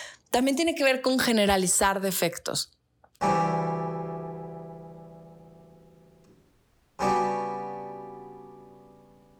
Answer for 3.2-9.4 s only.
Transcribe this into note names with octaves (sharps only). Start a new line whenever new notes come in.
D2 C#3 E3 G3 D4
C#3 G3 B3 D4 F#4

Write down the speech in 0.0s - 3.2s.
También tiene que ver con generalizar defectos.